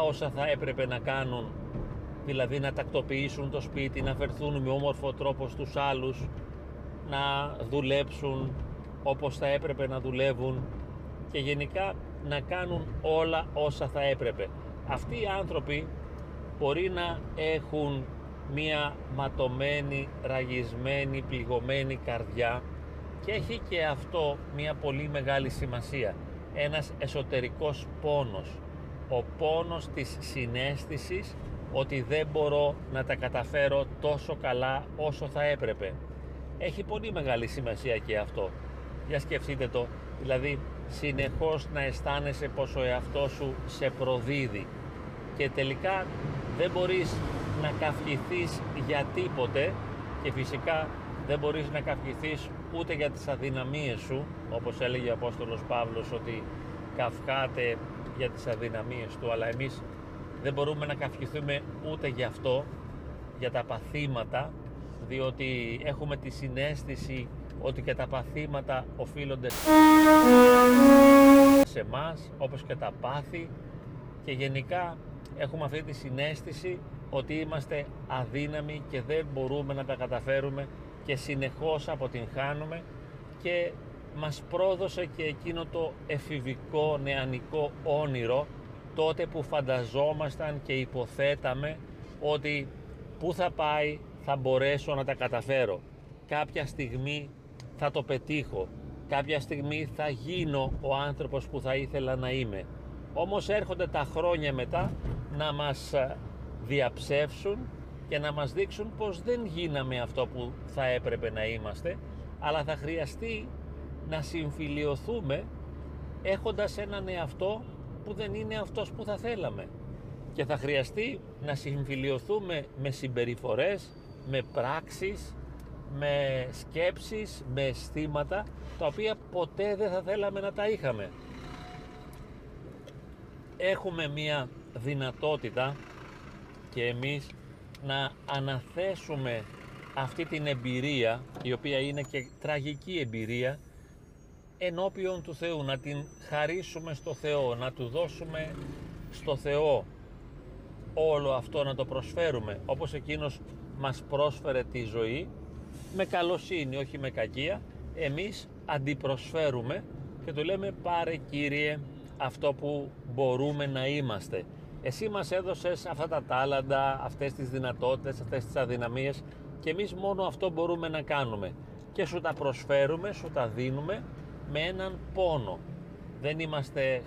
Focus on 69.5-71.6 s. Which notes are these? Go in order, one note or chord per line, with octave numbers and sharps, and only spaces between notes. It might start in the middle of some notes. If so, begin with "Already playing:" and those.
D#4
B3
C#4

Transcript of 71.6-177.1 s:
σε μας όπως και τα πάθη και γενικά έχουμε αυτή τη συνέστηση ότι είμαστε αδύναμοι και δεν μπορούμε να τα καταφέρουμε και συνεχώς αποτυγχάνουμε και μας πρόδωσε και εκείνο το εφηβικό νεανικό όνειρο τότε που φανταζόμασταν και υποθέταμε ότι πού θα πάει θα μπορέσω να τα καταφέρω. Κάποια στιγμή θα το πετύχω. Κάποια στιγμή θα γίνω ο άνθρωπος που θα ήθελα να είμαι. Όμως έρχονται τα χρόνια μετά να μας ε, διαψεύσουν και να μας δείξουν πως δεν γίναμε αυτό που θα έπρεπε να είμαστε αλλά θα χρειαστεί να συμφιλιωθούμε έχοντας έναν εαυτό που δεν είναι αυτός που θα θέλαμε και θα χρειαστεί να συμφιλιωθούμε με συμπεριφορές, με πράξεις, με σκέψεις, με αισθήματα τα οποία ποτέ δεν θα θέλαμε να τα είχαμε. Έχουμε μία δυνατότητα και εμείς να αναθέσουμε αυτή την εμπειρία η οποία είναι και τραγική εμπειρία ενώπιον του Θεού να την χαρίσουμε στο Θεό να του δώσουμε στο Θεό όλο αυτό να το προσφέρουμε όπως εκείνος μας πρόσφερε τη ζωή με καλοσύνη όχι με κακία εμείς αντιπροσφέρουμε και του λέμε πάρε Κύριε αυτό που μπορούμε να είμαστε εσύ μας έδωσες αυτά τα τάλαντα, αυτές τις δυνατότητες, αυτές τις αδυναμίες και εμείς μόνο αυτό μπορούμε να κάνουμε. Και σου τα προσφέρουμε, σου τα δίνουμε με έναν πόνο. Δεν είμαστε